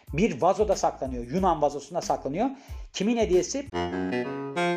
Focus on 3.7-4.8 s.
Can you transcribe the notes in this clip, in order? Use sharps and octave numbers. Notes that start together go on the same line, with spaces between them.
F2
F#2
B2
C#3
F3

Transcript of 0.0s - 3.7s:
bir vazoda saklanıyor. Yunan vazosunda saklanıyor. Kimin hediyesi?